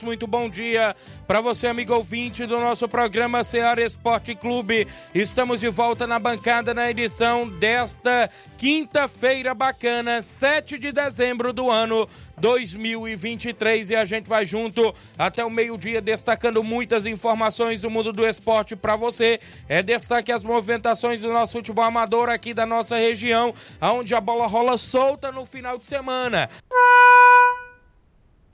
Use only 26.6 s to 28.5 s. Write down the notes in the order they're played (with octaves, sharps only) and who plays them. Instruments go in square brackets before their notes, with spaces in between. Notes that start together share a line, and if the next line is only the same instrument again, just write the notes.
[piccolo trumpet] B4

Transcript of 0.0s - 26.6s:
Muito bom dia para você, amigo ouvinte do nosso programa Ceará Esporte Clube. Estamos de volta na bancada na edição desta quinta-feira bacana, 7 de dezembro do ano 2023 e a gente vai junto até o meio-dia destacando muitas informações do mundo do esporte para você. É destaque as movimentações do nosso futebol amador aqui da nossa região, aonde a bola rola solta no final de semana.